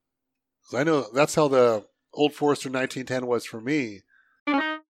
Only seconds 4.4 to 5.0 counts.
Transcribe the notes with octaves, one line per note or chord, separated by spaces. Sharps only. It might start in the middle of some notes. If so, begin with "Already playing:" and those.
D4
C#4
D#4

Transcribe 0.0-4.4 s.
I know that's how the Old Forester 1910 was for me